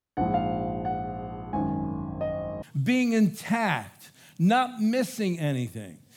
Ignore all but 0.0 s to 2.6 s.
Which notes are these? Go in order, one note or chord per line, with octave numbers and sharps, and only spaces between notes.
A#1 G#2 F3 F#5
F5
F#5
G#1 F#2 D#3 G#5
D#5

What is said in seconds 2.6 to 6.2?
being intact, not missing anything